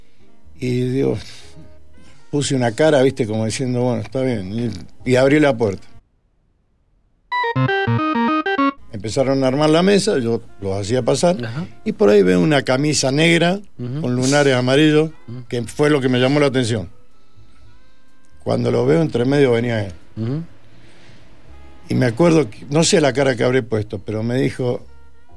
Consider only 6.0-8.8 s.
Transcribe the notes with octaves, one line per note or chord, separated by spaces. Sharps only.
B5
A#4
C3
G4
A#2
D#4
A#3
D#4
G4
C#4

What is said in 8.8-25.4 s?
Empezaron a armar la mesa, yo los hacía pasar. Ajá. Y por ahí veo una camisa negra con lunares amarillos, que fue lo que me llamó la atención. Cuando lo veo, entre medio venía él. Y me acuerdo, no sé la cara que habré puesto, pero me dijo,